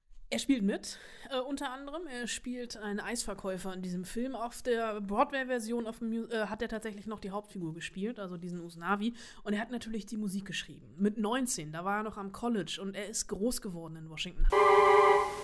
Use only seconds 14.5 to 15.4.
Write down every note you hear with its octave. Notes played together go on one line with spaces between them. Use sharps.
G4 G#4 D5 B5 C6